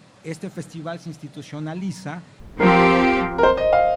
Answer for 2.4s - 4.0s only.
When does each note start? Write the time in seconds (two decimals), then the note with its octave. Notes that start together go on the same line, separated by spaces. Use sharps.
2.59 F3 C4 G4 A#4
3.38 A#4
3.43 C5
3.57 D#5
3.73 F5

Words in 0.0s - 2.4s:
este festival se institucionaliza